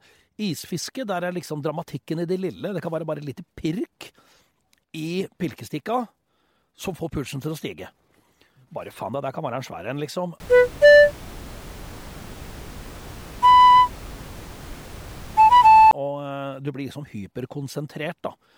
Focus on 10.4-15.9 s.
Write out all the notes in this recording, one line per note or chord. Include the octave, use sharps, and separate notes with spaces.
B4
D5
B5
A5
B5
A5